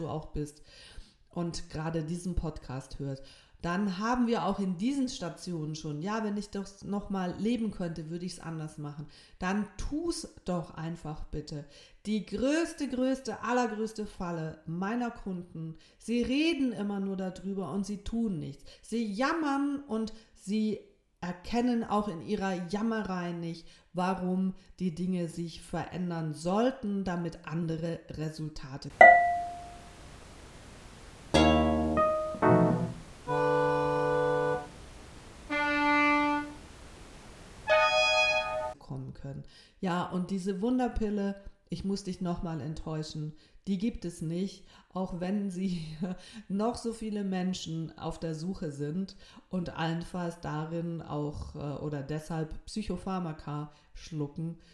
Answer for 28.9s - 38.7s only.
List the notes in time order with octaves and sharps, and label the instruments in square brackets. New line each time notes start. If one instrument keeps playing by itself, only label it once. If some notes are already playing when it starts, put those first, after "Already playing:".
[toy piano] F5
[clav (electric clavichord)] D#2 [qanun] E4 C#5 F5
[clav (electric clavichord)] D#5
[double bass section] B2 E3 F3 [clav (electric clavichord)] A3 D#4 F#4
[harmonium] D3 B4
[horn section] D4
[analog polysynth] D#5 F#5 A5 [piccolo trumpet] G#5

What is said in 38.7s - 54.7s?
kommen können. Ja, und diese Wunderpille, ich muss dich nochmal enttäuschen, die gibt es nicht, auch wenn sie noch so viele Menschen auf der Suche sind und allenfalls darin auch äh, oder deshalb Psychopharmaka schlucken.